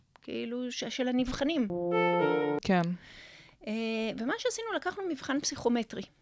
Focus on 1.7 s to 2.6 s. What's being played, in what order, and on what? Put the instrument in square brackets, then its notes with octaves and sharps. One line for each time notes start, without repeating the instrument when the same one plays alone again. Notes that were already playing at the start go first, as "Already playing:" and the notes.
Already playing: [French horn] F3
[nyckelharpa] A4
[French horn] D3 [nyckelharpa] A#4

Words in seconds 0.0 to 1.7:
כאילו, של הנבחנים.